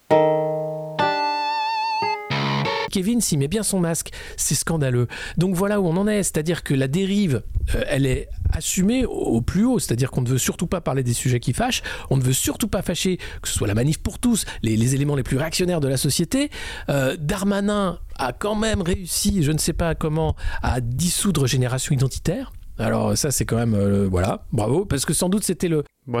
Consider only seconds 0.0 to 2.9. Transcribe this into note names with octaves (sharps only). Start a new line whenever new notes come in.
D#3 A4
D4 G4 A5
G#4
C#2
A4 A#4 C#5